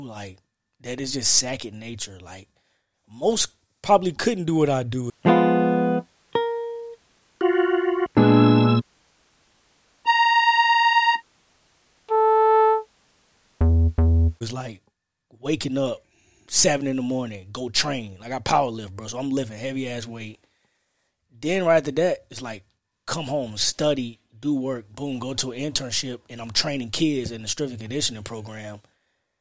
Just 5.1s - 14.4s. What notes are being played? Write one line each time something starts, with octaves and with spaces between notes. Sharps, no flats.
F3 G#3 B3 F4
A#4
F4 F#4
A#2 G#3 B3 D4 G#4 E6
A#5
A4
E2
E2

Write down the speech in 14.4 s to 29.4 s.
Is like waking up seven in the morning, go train. Like I power lift, bro. So I'm lifting heavy ass weight. Then right after that, it's like come home, study, do work, boom, go to an internship, and I'm training kids in the strength and conditioning program.